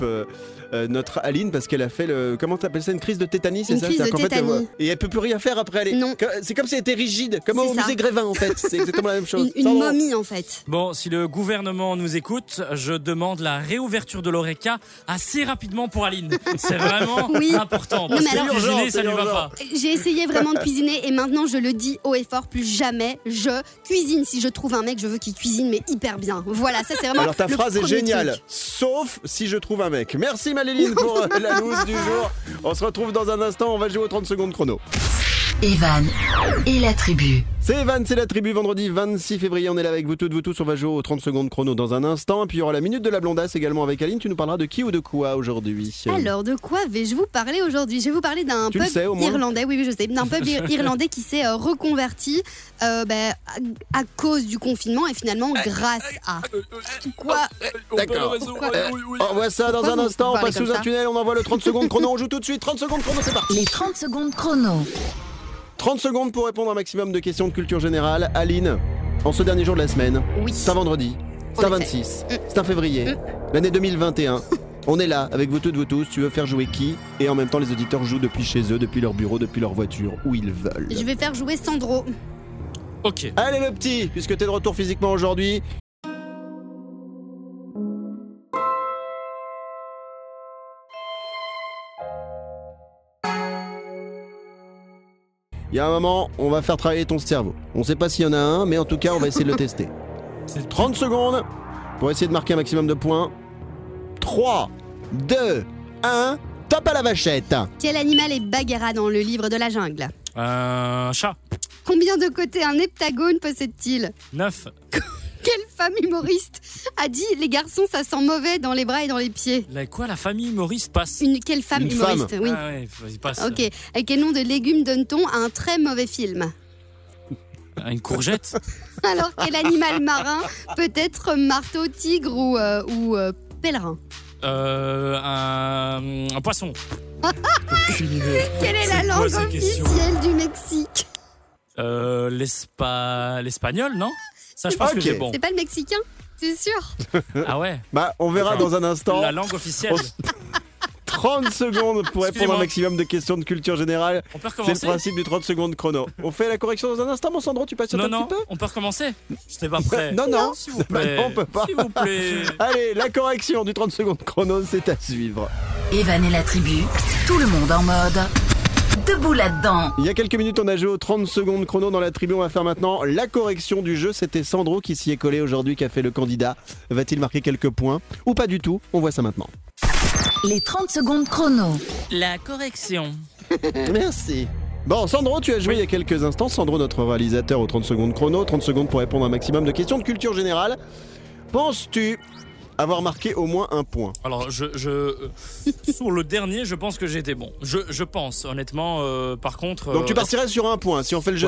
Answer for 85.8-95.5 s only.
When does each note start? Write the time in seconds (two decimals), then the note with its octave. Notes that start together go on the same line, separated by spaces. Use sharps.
86.04 F#3 B3 C4 D#4
87.75 G#3 B3 C#4 E4
88.53 C5 E5
90.94 E5 C6
91.98 D#2 C5 D#5 F5 F#5 G#5
93.24 F#3 G#4 C#7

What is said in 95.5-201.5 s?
il y a un moment, on va faire travailler ton cerveau. On sait pas s'il y en a un, mais en tout cas, on va essayer de le tester. C'est 30 secondes pour essayer de marquer un maximum de points. 3, 2, 1, top à la vachette Quel animal est Bagheera dans le livre de la jungle Un chat. Combien de côtés un heptagone possède-t-il 9. Quelle femme humoriste a dit les garçons ça sent mauvais dans les bras et dans les pieds La, quoi, la famille Maurice passe Une quelle femme Une humoriste femme. Oui. Ah ouais, vas-y, passe. Ok. Et quel nom de légumes donne-t-on à un très mauvais film Euh, Une courgette Alors quel animal marin peut être marteau, tigre ou, euh, ou euh, pèlerin euh, un, un poisson. Aucune idée. Quelle est la langue officielle du Mexique Euh, l'espa... L'espagnol, non? Ça, je pense Ok. que c'est bon. C'est pas le mexicain C'est sûr Ah ouais Bah, on verra dans un instant. La langue officielle. On- 30 secondes pour répondre un Excusez-moi. maximum de questions de culture générale. On peut C'est le recommencer principe du 30 secondes chrono. On fait la correction dans un instant, mon Sandro, tu patientes Non, un non, petit peu on peut recommencer J'étais pas prêt. Non, non, S'il vous plaît. non, on peut pas. S'il vous plaît. Allez, la correction du 30 secondes chrono, c'est à suivre. Evan et la tribu. Tout le monde en mode. Debout là-dedans. Il y a quelques minutes, on a joué aux 30 secondes chrono dans la tribu. On va faire maintenant la correction du jeu. C'était Sandro qui s'y est collé aujourd'hui, qui a fait le candidat. Va-t-il marquer quelques points ou pas du tout? On voit ça maintenant. Les 30 secondes chrono. La correction. Merci. Bon, Sandro, tu as joué il y a quelques instants. Sandro, notre réalisateur aux 30 secondes chrono. 30 secondes pour répondre à un maximum de questions de culture générale. Penses-tu avoir marqué au moins un point? Alors, je, je euh, sur le dernier, je pense que été bon. Je, je pense, honnêtement. euh, par contre, Donc tu euh, partirais sur un point si on fait le jeu